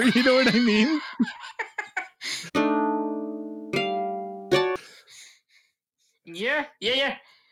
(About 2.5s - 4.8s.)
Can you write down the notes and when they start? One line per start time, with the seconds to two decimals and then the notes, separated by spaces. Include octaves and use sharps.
2.55 A3 D4 D#4
3.73 G3 F5
4.51 F#4 C#5 D5 A5